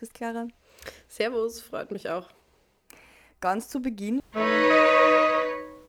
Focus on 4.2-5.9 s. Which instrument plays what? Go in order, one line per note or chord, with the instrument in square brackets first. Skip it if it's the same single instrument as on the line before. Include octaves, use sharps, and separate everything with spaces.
[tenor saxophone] A3 [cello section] D#4 B4 C#5
[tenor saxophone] D#5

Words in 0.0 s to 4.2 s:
bist, Clara. Servus, freut mich auch. Ganz zu Beginn,